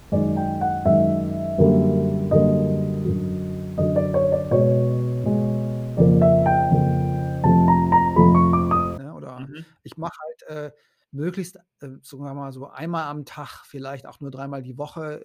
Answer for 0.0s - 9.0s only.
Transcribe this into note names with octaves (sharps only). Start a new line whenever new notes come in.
F#2 D#3 G#3 D5
G5
F#5
F#2 D#3 G#3 E5
F#2 D3 G3 A#3
F#2 D3 G3 A#3 D#5
F#2 D3 F#3
F#2 D3 F#3 D#5
D5
C#5
D5
B2 G#3 C#5
B2 G#3
F2 C#3 F3 A#3 D5
E5
G5
F2 C#3 F3 A#3
F2 C3 F3 A3 A5
A#5
A#5
F2 C3 F3 A3 B5
C#6
D6
D#6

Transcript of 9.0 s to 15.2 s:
Ne? Oder mhm. ich mache halt äh, möglichst, äh, sagen wir mal so einmal am Tag, vielleicht auch nur dreimal die Woche,